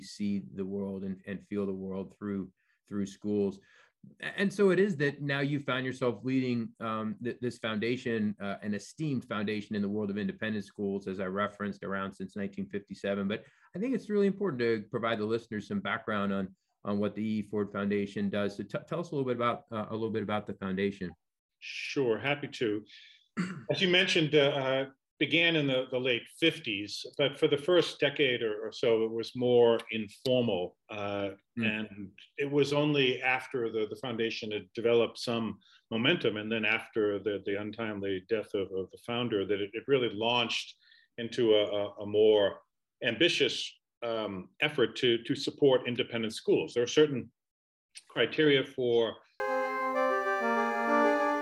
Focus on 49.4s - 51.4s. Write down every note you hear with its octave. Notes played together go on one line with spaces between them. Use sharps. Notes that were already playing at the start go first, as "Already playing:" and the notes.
Already playing: G#4 C5
C4
C4
C4
C4 D5
G4
G4
A#3
G#4
A#3
D4
G#4
D4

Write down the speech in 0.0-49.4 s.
see the world and, and feel the world through through schools and so it is that now you found yourself leading um, th- this foundation, uh, an esteemed foundation in the world of independent schools, as I referenced, around since 1957. But I think it's really important to provide the listeners some background on on what the E. Ford Foundation does. So t- tell us a little bit about uh, a little bit about the foundation. Sure, happy to. As you mentioned, uh, uh began in the, the late 50s, but for the first decade or, or so, it was more informal. Uh, mm. And it was only after the, the foundation had developed some momentum, and then after the, the untimely death of, of the founder, that it, it really launched into a, a more ambitious um, effort to, to support independent schools. There are certain criteria for